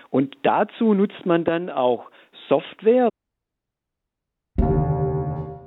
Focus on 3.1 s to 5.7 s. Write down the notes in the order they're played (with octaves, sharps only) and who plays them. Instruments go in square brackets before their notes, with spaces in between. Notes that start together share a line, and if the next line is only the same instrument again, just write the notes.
[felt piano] F1 D#2 [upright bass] D3